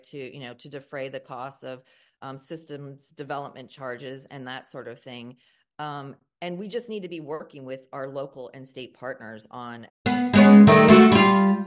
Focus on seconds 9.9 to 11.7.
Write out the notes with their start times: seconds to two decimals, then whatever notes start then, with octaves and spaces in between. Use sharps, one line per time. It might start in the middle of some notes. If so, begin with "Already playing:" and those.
10.06 B3
10.33 G#3 B3 C#4
10.67 D#3 G3 A3
10.88 A3 F4 F#4
11.12 G3 F4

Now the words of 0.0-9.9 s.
to you know to defray the costs of um, systems development charges and that sort of thing. Um, and we just need to be working with our local and state partners on